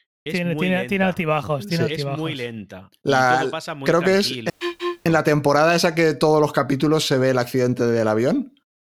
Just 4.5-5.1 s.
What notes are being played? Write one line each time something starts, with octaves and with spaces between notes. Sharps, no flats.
F4
F4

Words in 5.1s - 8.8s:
en la temporada esa que todos los capítulos se ve el accidente del avión.